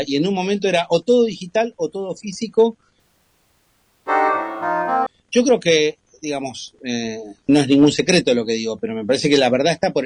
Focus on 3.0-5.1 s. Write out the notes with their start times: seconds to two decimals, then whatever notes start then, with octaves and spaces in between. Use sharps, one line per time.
4.08 D4 D#4 F#4 G4 A4 C5
4.34 A2
4.61 F3 D#4 F4
4.87 A#3 C4